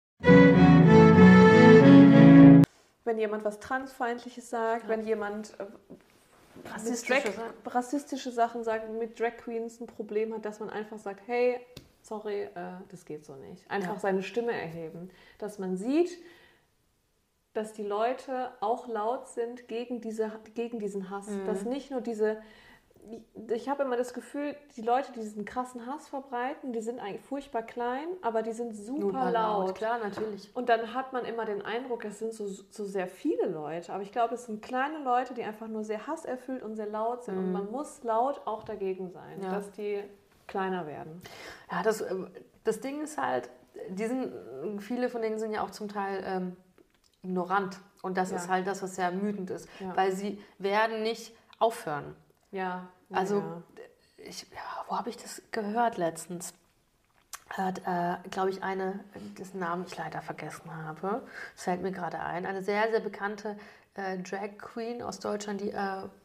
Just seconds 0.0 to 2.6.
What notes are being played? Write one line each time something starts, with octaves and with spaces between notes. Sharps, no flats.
E2 C#3 F#3 C#4 B4
E2 C#3 F#3 C#4 F#4
F#2 E3 A3 A4
B2 F#3 B3 A4
A2 E3 B3
C#3 F#3 A3 C#4
C#3 E3 C#4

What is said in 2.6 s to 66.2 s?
wenn jemand was Transfeindliches sagt, ja. wenn jemand äh, rassistische, Drag, Sachen. rassistische Sachen sagt, mit Drag Queens ein Problem hat, dass man einfach sagt, hey, sorry, äh, das geht so nicht. Einfach ja. seine Stimme erheben, dass man sieht, dass die Leute auch laut sind gegen, diese, gegen diesen Hass. Mhm. Dass nicht nur diese ich habe immer das Gefühl, die Leute, die diesen krassen Hass verbreiten, die sind eigentlich furchtbar klein, aber die sind super laut. laut. Klar, natürlich. Und dann hat man immer den Eindruck, es sind so, so sehr viele Leute. Aber ich glaube, es sind kleine Leute, die einfach nur sehr hasserfüllt und sehr laut sind. Mhm. Und man muss laut auch dagegen sein, ja. dass die kleiner werden. Ja, das, äh, das Ding ist halt, die sind, viele von denen sind ja auch zum Teil ähm, ignorant. Und das ja. ist halt das, was sehr ermüdend ist. Ja. Weil sie werden nicht aufhören. Ja. Also, ja. Ich, ja, wo habe ich das gehört letztens? Hat, äh, glaube ich, eine, dessen Namen ich leider vergessen habe, das fällt mir gerade ein, eine sehr, sehr bekannte äh, Drag Queen aus Deutschland, die äh,